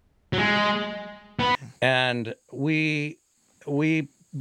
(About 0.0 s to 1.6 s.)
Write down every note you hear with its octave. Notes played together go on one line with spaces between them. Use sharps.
F#3
G#3
B3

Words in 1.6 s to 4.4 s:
And we we